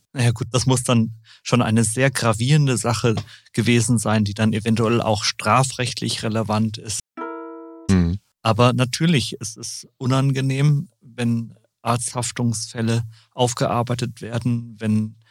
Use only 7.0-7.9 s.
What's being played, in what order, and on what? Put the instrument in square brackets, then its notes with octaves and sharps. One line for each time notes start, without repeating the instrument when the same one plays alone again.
[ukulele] E4 A#4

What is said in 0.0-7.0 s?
Naja gut, das muss dann schon eine sehr gravierende Sache gewesen sein, die dann eventuell auch strafrechtlich relevant ist.